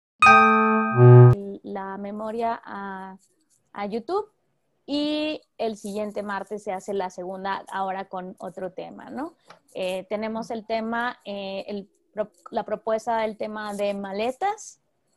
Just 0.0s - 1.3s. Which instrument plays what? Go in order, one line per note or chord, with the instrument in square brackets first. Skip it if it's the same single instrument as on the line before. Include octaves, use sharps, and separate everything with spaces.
[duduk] A3 [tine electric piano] G5 D#6
[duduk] B2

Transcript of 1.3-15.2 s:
la memoria a, a YouTube y el siguiente martes se hace la segunda, ahora con otro tema, ¿no? Eh, tenemos el tema, eh, la propuesta del tema de maletas.